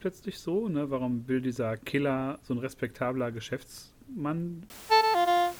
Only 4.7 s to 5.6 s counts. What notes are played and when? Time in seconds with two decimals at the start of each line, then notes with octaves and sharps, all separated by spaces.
4.91 A4
5.03 A4
5.15 F4
5.26 F4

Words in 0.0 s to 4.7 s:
plötzlich so, ne? warum will dieser Killer so ein respektabler Geschäftsmann